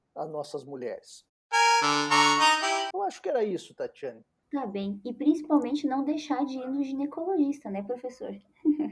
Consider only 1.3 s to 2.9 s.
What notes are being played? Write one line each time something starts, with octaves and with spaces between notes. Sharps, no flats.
A#4 G#5
D3
D3 A#5 C#6
D#4 D#5 A#5
E4 G4